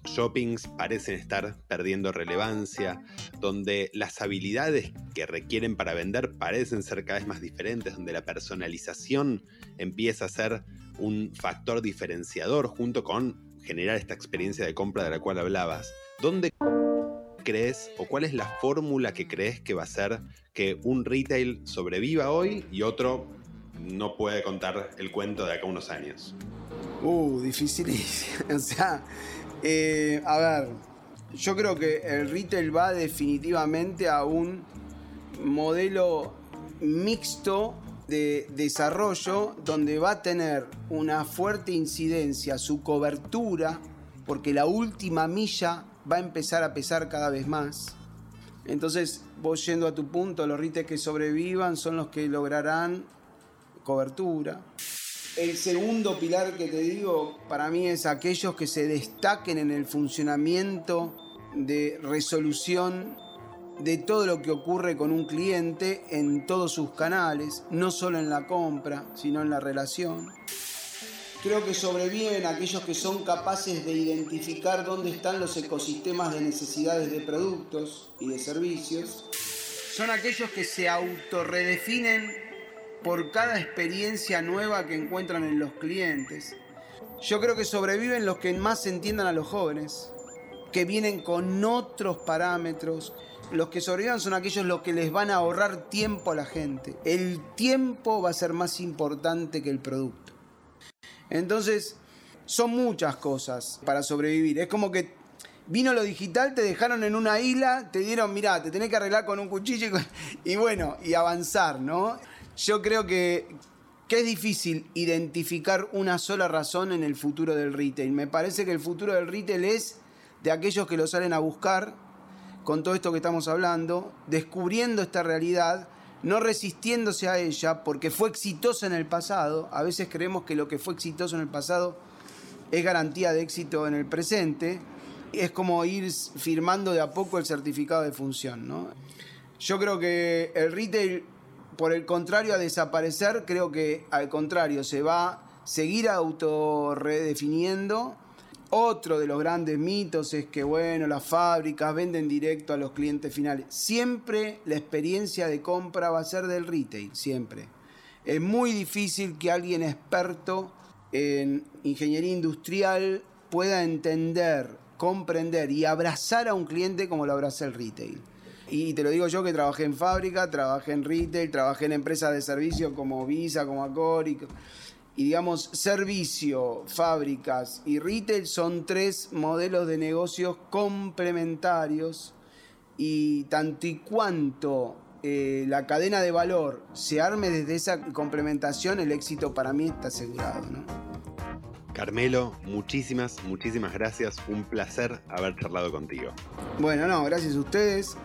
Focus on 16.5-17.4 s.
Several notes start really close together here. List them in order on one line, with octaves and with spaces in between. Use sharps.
D4 D5 A#3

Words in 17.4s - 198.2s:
crees o cuál es la fórmula que crees que va a hacer que un retail sobreviva hoy y otro no puede contar el cuento de acá unos años? Uh, difícil. o sea, eh, a ver, Yo creo que el retail va definitivamente a un modelo mixto de desarrollo donde va a tener una fuerte incidencia su cobertura, porque la última milla va a empezar a pesar cada vez más. Entonces, vos yendo a tu punto, los retail que sobrevivan son los que lograrán cobertura. El segundo pilar que te digo para mí es aquellos que se destaquen en el funcionamiento de resolución de todo lo que ocurre con un cliente en todos sus canales, no solo en la compra, sino en la relación. Creo que sobreviven aquellos que son capaces de identificar dónde están los ecosistemas de necesidades de productos y de servicios. Son aquellos que se autorredefinen por cada experiencia nueva que encuentran en los clientes. Yo creo que sobreviven los que más entiendan a los jóvenes, que vienen con otros parámetros. Los que sobrevivan son aquellos los que les van a ahorrar tiempo a la gente. El tiempo va a ser más importante que el producto. Entonces, son muchas cosas para sobrevivir. Es como que vino lo digital, te dejaron en una isla, te dieron, mira, te tenés que arreglar con un cuchillo y, y bueno, y avanzar, ¿no? Yo creo que, es difícil identificar una sola razón en el futuro del retail. Me parece que el futuro del retail es de aquellos que lo salen a buscar con todo esto que estamos hablando, descubriendo esta realidad, no resistiéndose a ella porque fue exitosa en el pasado. A veces creemos que lo que fue exitoso en el pasado es garantía de éxito en el presente. Es como ir firmando de a poco el certificado de función. ¿no? Yo creo que el retail por el contrario a desaparecer, creo que al contrario, se va a seguir autorredefiniendo. Otro de los grandes mitos es que, bueno, las fábricas venden directo a los clientes finales. Siempre la experiencia de compra va a ser del retail, siempre. Es muy difícil que alguien experto en ingeniería industrial pueda entender, comprender y abrazar a un cliente como lo abraza el retail. Y te lo digo yo que trabajé en fábrica, trabajé en retail, trabajé en empresas de servicio como Visa, como Accor. Y, digamos, servicio, fábricas y retail son tres modelos de negocios complementarios. Y tanto y cuanto eh, la cadena de valor se arme desde esa complementación, el éxito para mí está asegurado. ¿no? Carmelo, muchísimas, muchísimas gracias. Un placer haber charlado contigo. Bueno, no, gracias a ustedes.